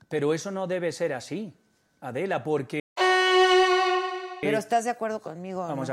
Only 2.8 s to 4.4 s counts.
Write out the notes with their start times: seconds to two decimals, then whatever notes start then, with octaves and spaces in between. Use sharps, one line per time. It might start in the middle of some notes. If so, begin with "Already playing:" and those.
2.98 F#4